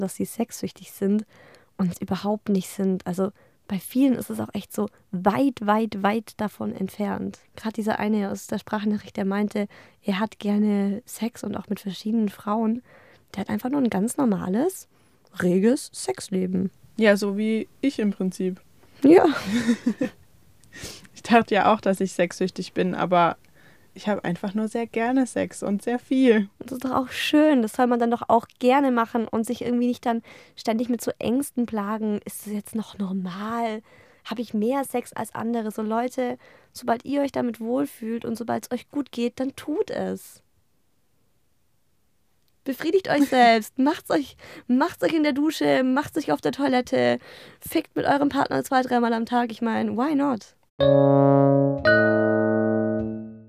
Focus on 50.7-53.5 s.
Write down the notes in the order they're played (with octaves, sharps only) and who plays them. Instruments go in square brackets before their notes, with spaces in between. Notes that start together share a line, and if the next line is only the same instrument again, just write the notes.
[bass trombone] C#3 [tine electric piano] C#5 D5
[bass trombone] A2 [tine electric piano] D#5 F#6